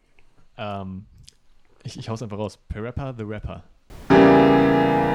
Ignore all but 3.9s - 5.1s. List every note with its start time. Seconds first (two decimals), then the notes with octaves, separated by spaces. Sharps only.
4.10 E2 C#3 E3 G3 A#3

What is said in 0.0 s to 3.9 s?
Ähm, ich, ich hau's einfach raus. Parappa the Rapper.